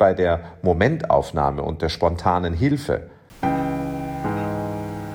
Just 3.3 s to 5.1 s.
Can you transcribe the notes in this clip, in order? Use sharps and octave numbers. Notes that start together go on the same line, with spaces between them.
C#2 C#3 E3 G5
G#2 E3 G#3